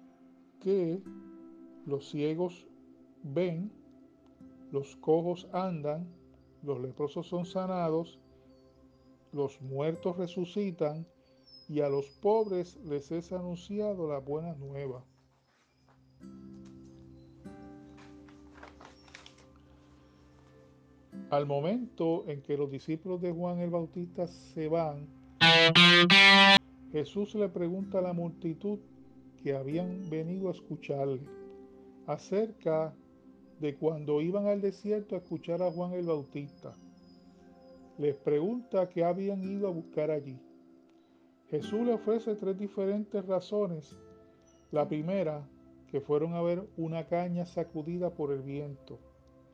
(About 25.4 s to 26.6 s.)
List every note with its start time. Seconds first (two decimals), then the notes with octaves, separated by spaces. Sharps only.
25.42 E3
25.77 F3
26.11 G3